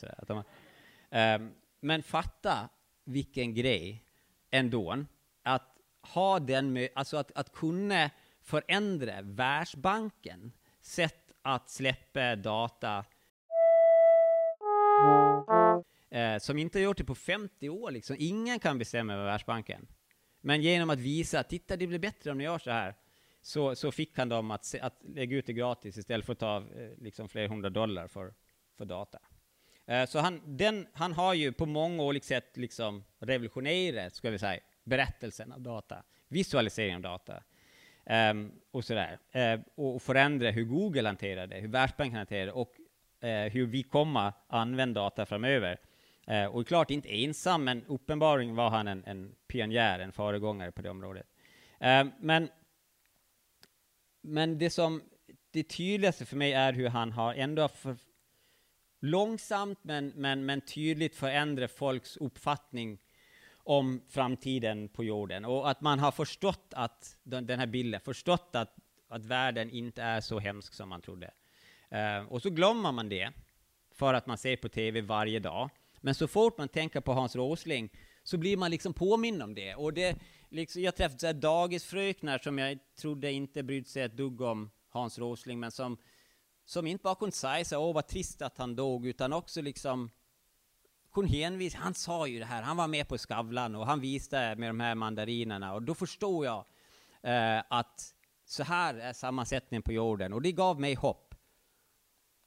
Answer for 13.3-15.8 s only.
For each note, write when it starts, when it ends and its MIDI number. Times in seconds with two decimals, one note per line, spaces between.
13.51 14.49 76
14.64 15.40 68
14.97 15.39 50
15.49 15.76 53
15.49 15.72 57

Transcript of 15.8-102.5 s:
eh, som inte har gjort det på 50 år. Liksom. Ingen kan bestämma över Världsbanken. Men genom att visa, titta det blir bättre om ni gör så här, så, så fick han dem att, att lägga ut det gratis istället för att ta eh, liksom flera hundra dollar för, för data. Eh, så han, den, han har ju på många olika sätt liksom revolutionerat, ska vi säga, berättelsen av data, visualiseringen av data. Um, och sådär. Uh, och förändra hur Google hanterar det, hur Världsbanken hanterar det och uh, hur vi kommer använda data framöver. Uh, och klart inte ensam, men uppenbarligen var han en, en pionjär, en föregångare på det området. Men, men det som det tydligaste för mig är hur han har ändå för, långsamt men, men, men tydligt förändrat folks uppfattning om framtiden på jorden och att man har förstått att den här bilden, förstått att, att världen inte är så hemsk som man trodde. Uh, och så glömmer man det för att man ser på TV varje dag. Men så fort man tänker på Hans Rosling så blir man liksom påminn om det. Och det liksom, jag träffade dagisfröknar som jag trodde inte brydde sig ett dugg om Hans Rosling, men som, som inte bara kunde säga så åh vad trist att han dog, utan också liksom kunde han sa ju det här, han var med på Skavlan och han visade med de här mandarinerna och då förstod jag eh, att så här är sammansättningen på jorden och det gav mig hopp.